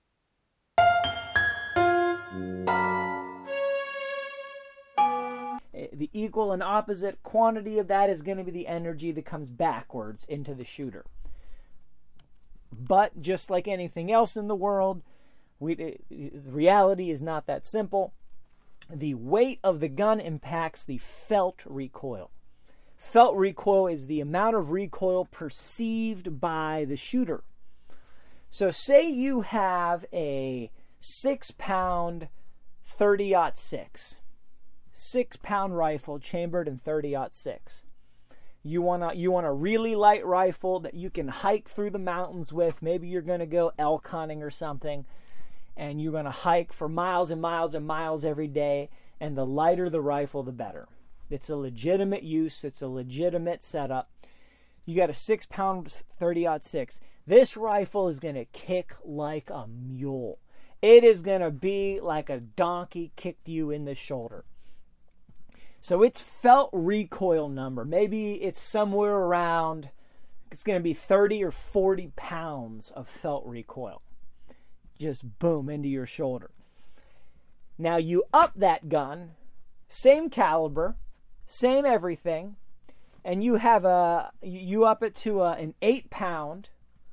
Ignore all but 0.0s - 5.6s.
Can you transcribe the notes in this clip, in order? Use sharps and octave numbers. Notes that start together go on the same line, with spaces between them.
F5
G7
G#6
F4
F#2
A4 D5 F5 A#5 B5
C#5
B3 G#5 D6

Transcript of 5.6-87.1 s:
eh, the equal and opposite quantity of that is going to be the energy that comes backwards into the shooter. But just like anything else in the world, we, the reality is not that simple. The weight of the gun impacts the felt recoil. Felt recoil is the amount of recoil perceived by the shooter. So, say you have a six pound 30 6, six pound rifle chambered in 30 6. You want to you want a really light rifle that you can hike through the mountains with. Maybe you're going to go elk hunting or something, and you're going to hike for miles and miles and miles every day. And the lighter the rifle, the better. It's a legitimate use, it's a legitimate setup. You got a six pound 30 six. This rifle is going to kick like a mule. it is going to be like a donkey kicked you in the shoulder. So its felt recoil number, maybe it's somewhere around, it's going to be 30 or 40 pounds of felt recoil. Just boom into your shoulder. Now you up that gun, same caliber, same everything, and you have a you up it to a, an eight pound